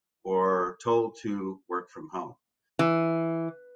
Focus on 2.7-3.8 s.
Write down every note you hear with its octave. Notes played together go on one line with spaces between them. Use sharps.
E3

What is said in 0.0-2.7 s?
or told to work from home.